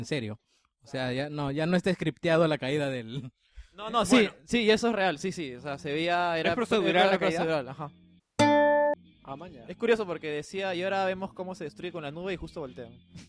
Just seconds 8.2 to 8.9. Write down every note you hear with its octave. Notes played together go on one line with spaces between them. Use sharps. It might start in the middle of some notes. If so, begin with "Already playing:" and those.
D4